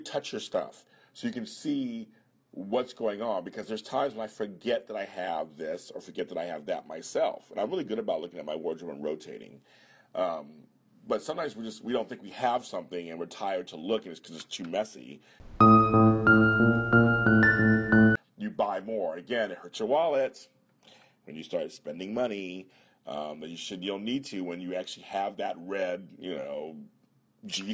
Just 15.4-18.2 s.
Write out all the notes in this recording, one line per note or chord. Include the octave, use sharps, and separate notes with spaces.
A2 D#6
A2
A2 F6
A#2
A#2 F6
A2 F#6
A6
A2
A2 F#6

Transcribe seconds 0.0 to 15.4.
to touch your stuff so you can see what's going on because there's times when I forget that I have this or forget that I have that myself. And I'm really good about looking at my wardrobe and rotating. Um, but sometimes we just we don't think we have something and we're tired to look and it's because it's too messy.